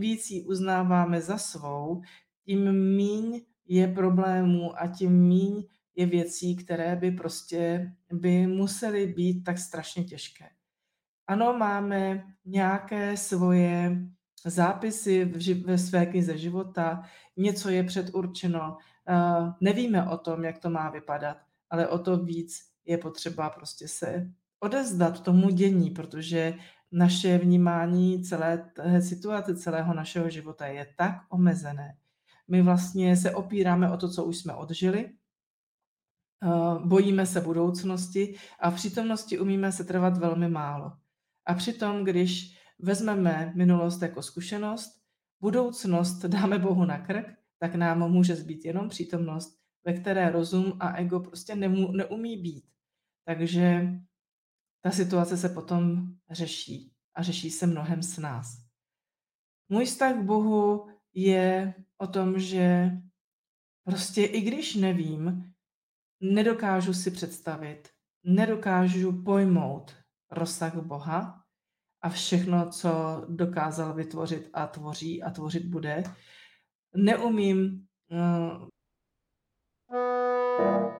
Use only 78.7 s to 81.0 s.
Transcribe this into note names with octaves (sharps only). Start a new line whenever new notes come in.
B3
A#2 E3 G3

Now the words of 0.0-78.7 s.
víc ji uznáváme za svou, tím míň je problémů a tím míň je věcí, které by prostě by musely být tak strašně těžké. Ano, máme nějaké svoje zápisy ve své knize života, něco je předurčeno, nevíme o tom, jak to má vypadat, ale o to víc je potřeba prostě se odezdat tomu dění, protože naše vnímání celé té situace, celého našeho života je tak omezené. My vlastně se opíráme o to, co už jsme odžili, bojíme se budoucnosti a v přítomnosti umíme se trvat velmi málo. A přitom, když vezmeme minulost jako zkušenost, budoucnost dáme Bohu na krk, tak nám může zbýt jenom přítomnost, ve které rozum a ego prostě nemů, neumí být. Takže ta situace se potom řeší a řeší se mnohem s nás. Můj vztah k Bohu je o tom, že prostě i když nevím, nedokážu si představit, nedokážu pojmout rozsah Boha a všechno, co dokázal vytvořit a tvoří a tvořit bude, neumím uh,